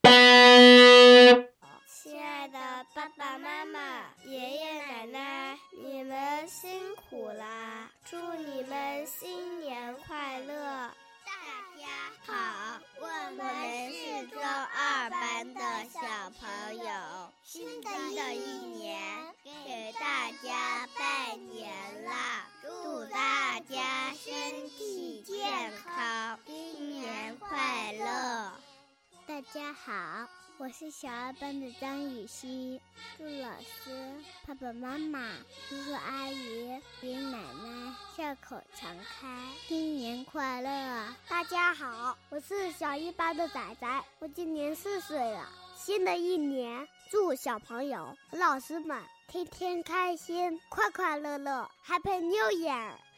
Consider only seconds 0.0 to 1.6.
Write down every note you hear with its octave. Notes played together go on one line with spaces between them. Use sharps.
B4 F#5